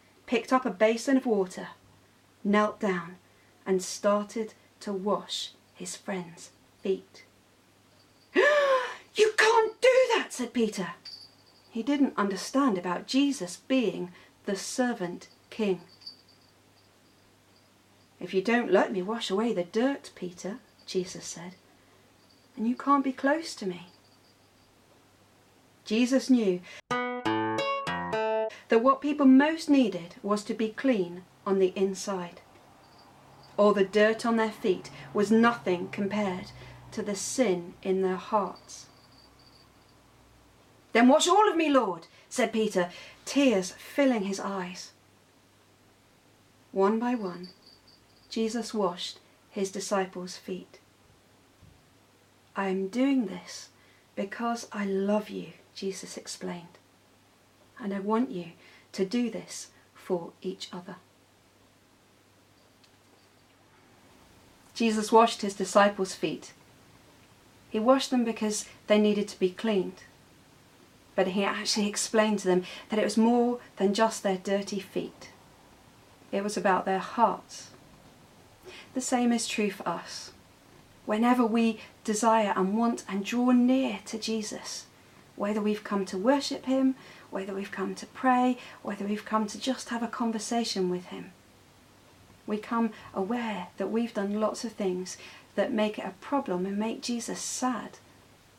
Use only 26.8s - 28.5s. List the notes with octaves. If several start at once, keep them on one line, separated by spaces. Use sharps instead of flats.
B3
A2
C#5
F2
A3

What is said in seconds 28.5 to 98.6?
that what people most needed was to be clean on the inside. All the dirt on their feet was nothing compared to the sin in their hearts. Then wash all of me, Lord, said Peter, tears filling his eyes. One by one, Jesus washed his disciples' feet. I am doing this because I love you, Jesus explained. And I want you to do this for each other. Jesus washed his disciples' feet. He washed them because they needed to be cleaned. But he actually explained to them that it was more than just their dirty feet. It was about their hearts. The same is true for us. Whenever we desire and want and draw near to Jesus, whether we've come to worship Him, whether we've come to pray, whether we've come to just have a conversation with Him, we come aware that we've done lots of things that make it a problem and make Jesus sad.